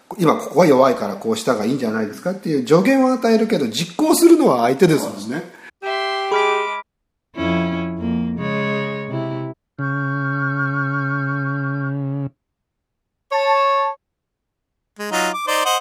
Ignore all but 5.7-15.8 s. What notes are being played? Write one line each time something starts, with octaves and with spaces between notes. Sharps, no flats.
G4 E5 C6
G#3 G#4 B5 D6 F6 B6
F2 C#4 E4
F2 A#3
C#3 G#3 C#5
C3 E4
C#3 C#6 F6 G6
C#5 A5
G#3
F#3 D#4 F4
D6
D#4 C5 D5
C5 D#5 F#5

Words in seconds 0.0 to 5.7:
今ここが弱いからこうした方がいいんじゃないですかっていう助言を与えるけど実行するのは相手ですもんね。